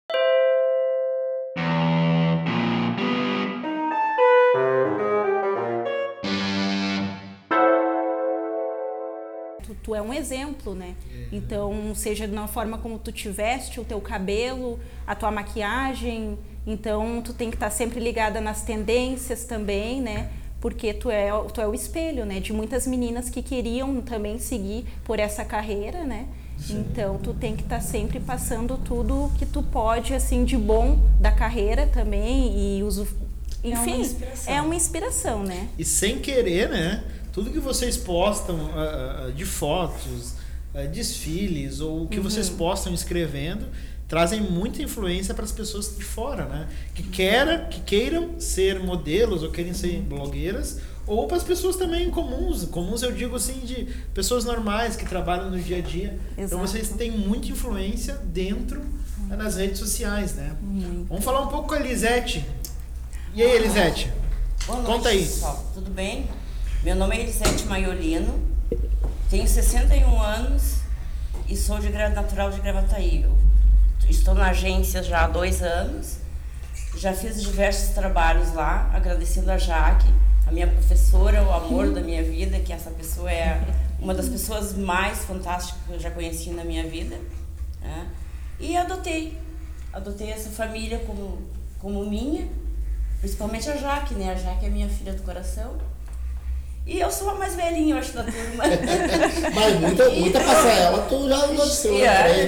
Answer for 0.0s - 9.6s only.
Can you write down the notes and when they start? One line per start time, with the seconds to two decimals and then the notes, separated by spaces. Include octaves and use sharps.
0.10 C5 E5
1.57 E2
2.46 F2 A#2
2.98 G3 B3
3.63 D#4
3.91 A5
4.18 B4
4.54 C3
4.84 G#2
4.98 G#3
5.24 G4
5.43 G3
5.56 A#2
5.86 C#5
6.24 G2 G3
7.51 E4 A4 C5 C#5 E5 F#5